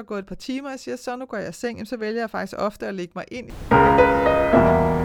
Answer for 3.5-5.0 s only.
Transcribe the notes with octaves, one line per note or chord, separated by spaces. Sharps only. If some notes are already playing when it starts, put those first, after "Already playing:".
C#2 C#3 G#3 A#4
A#4
B4
D#5
E2 B2 G3 A#3 E5